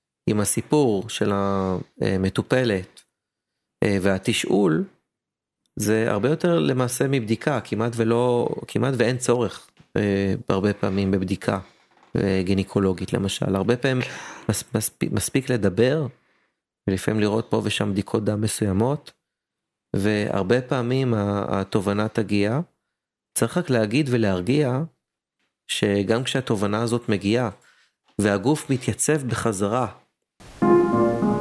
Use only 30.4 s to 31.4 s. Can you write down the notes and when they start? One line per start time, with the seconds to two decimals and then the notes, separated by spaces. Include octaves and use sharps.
30.62 G#3 F4
30.93 A#2
31.22 G#3